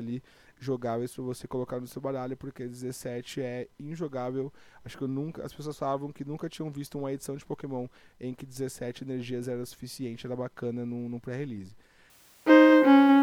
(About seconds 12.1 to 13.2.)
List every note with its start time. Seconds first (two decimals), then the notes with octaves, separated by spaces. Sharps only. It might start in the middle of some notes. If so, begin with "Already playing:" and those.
12.47 D#4 C5
12.85 C#4